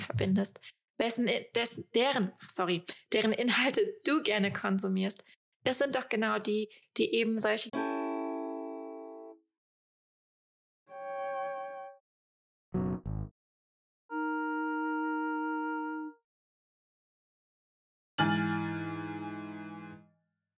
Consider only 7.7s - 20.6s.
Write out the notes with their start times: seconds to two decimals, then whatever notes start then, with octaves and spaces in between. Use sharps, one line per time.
7.73 C#4 E4 G4 A4
10.92 C#5 G5
12.74 F#1 B2 F#3
13.06 G#1
14.11 D#4 A#4
18.18 G#2 E3 G#5 F6 A6 F#7